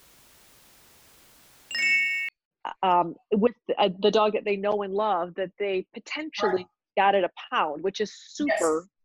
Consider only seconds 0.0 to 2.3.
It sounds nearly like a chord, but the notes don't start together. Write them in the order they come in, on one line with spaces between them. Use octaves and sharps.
F7 A#6 C#7 E7